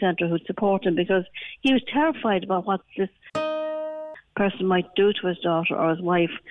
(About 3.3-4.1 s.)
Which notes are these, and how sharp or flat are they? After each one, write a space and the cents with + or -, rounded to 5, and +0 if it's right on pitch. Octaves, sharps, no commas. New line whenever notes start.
D#4 +0 D#5 +0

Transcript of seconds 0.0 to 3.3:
centre who'd support him because he was terrified about what this